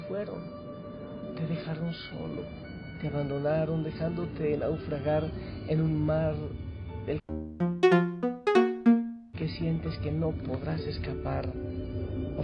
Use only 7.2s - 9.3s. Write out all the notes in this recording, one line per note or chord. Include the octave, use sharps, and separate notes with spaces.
D#2
F3
F#4
F3 F4
B3
G#4
A#3 F#4
A#3